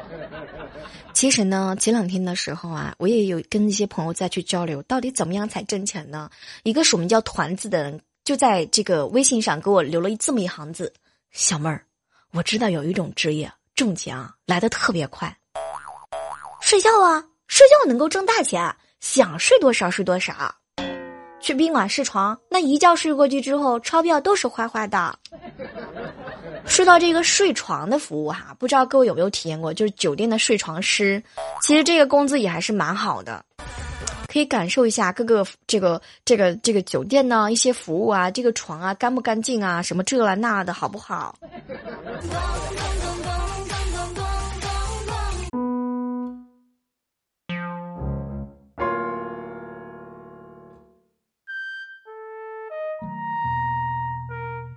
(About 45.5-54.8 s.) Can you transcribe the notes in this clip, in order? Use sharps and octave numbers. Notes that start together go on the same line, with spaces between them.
B3
F3
C#2
D1 A#3 F4 C#5 C6
G6
A4
D#5
D#3 F#3 A3 A#5
E2 B2 A#3
A#4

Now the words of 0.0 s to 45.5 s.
其实呢，前两天的时候啊，我也有跟一些朋友再去交流，到底怎么样才挣钱呢？一个署名叫团子的人就在这个微信上给我留了这么一行字：“小妹儿，我知道有一种职业挣钱啊来的特别快，睡觉啊，睡觉能够挣大钱，想睡多少睡多少。去宾馆试床，那一觉睡过去之后，钞票都是哗哗的。”说到这个睡床的服务哈，不知道各位有没有体验过？就是酒店的睡床师，其实这个工资也还是蛮好的，可以感受一下各个这个这个这个酒店呢一些服务啊，这个床啊干不干净啊，什么这了那的好不好？